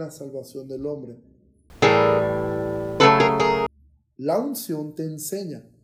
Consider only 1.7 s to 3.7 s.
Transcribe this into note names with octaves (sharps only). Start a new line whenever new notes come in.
A2 E3 G3 G#4 A#4
C#3 F#3 A3 A4 B4
G#4 A#4
G#4 A#4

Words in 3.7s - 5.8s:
La unción te enseña,